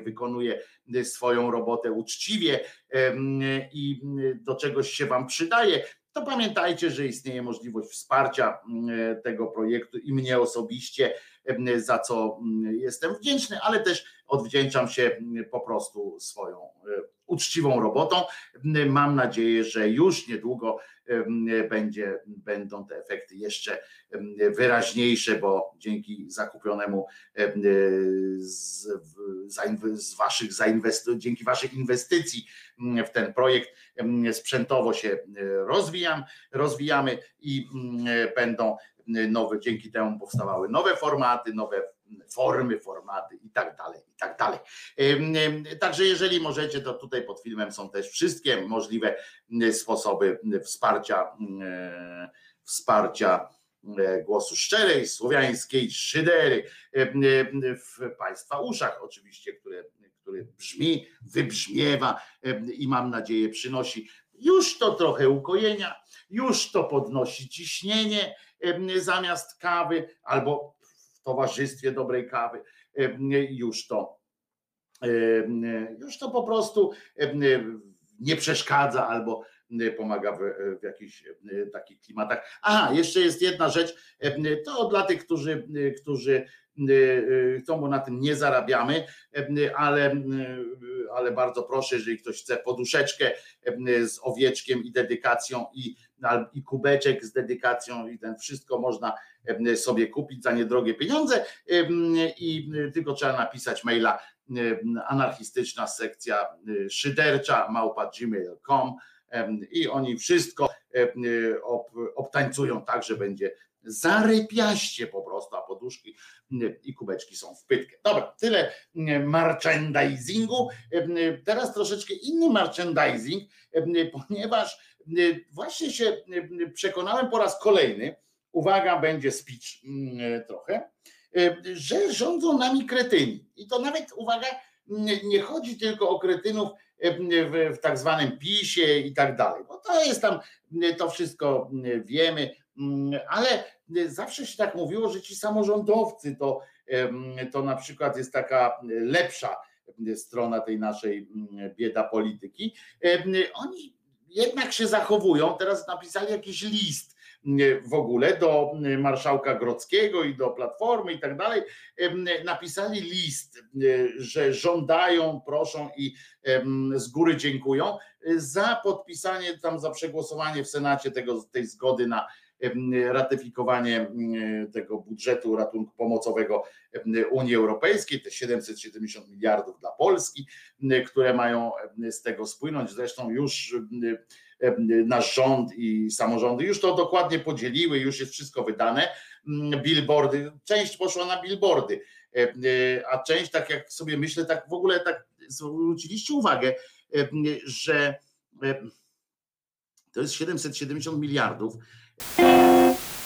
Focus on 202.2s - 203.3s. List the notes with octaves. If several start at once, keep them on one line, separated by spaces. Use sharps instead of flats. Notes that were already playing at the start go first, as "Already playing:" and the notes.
C4 F4 F#4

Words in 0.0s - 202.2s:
wykonuje swoją robotę uczciwie i do czegoś się Wam przydaje, to pamiętajcie, że istnieje możliwość wsparcia tego projektu i mnie osobiście, za co jestem wdzięczny, ale też odwdzięczam się po prostu swoją uczciwą robotą. Mam nadzieję, że już niedługo będzie, będą te efekty jeszcze wyraźniejsze, bo dzięki zakupionemu z, z waszych zainwestycji, dzięki waszej inwestycji w ten projekt sprzętowo się rozwijam, rozwijamy i będą nowe, dzięki temu powstawały nowe formaty, nowe formy, formaty i tak dalej, i tak dalej. Także jeżeli możecie, to tutaj pod filmem są też wszystkie możliwe sposoby wsparcia, wsparcia głosu szczerej, słowiańskiej szydery w Państwa uszach oczywiście, które, który brzmi, wybrzmiewa i mam nadzieję przynosi już to trochę ukojenia, już to podnosi ciśnienie zamiast kawy albo w towarzystwie dobrej kawy, już to już to po prostu nie przeszkadza albo pomaga w, w jakichś takich klimatach. Aha, jeszcze jest jedna rzecz, to dla tych, którzy, którzy chcą, bo na tym nie zarabiamy, ale, ale bardzo proszę, jeżeli ktoś chce poduszeczkę z owieczkiem i dedykacją i, i kubeczek z dedykacją i ten wszystko można sobie kupić za niedrogie pieniądze i tylko trzeba napisać maila anarchistyczna sekcja szydercza małpa gmail.com i oni wszystko obtańcują tak, że będzie zarypiaście po prostu, a poduszki i kubeczki są w pytkę. Dobra, tyle merchandisingu. Teraz troszeczkę inny merchandising, ponieważ właśnie się przekonałem po raz kolejny, uwaga, będzie speech trochę, że rządzą nami kretyni. I to nawet, uwaga, nie chodzi tylko o kretynów w, w tak zwanym PiSie i tak dalej, bo to jest tam, to wszystko wiemy, ale zawsze się tak mówiło, że ci samorządowcy to, to na przykład jest taka lepsza strona tej naszej bieda polityki. Oni jednak się zachowują, teraz napisali jakiś list w ogóle do marszałka Grodzkiego i do Platformy i tak dalej, napisali list, że żądają, proszą i z góry dziękują za podpisanie, tam za przegłosowanie w Senacie tego, tej zgody na ratyfikowanie tego budżetu ratunku pomocowego Unii Europejskiej, te 770 miliardów dla Polski, które mają z tego spłynąć. Zresztą już nasz rząd i samorządy już to dokładnie podzieliły, już jest wszystko wydane. Billboardy, część poszła na billboardy, a część, tak jak sobie myślę, tak w ogóle tak zwróciliście uwagę, że to jest 770 miliardów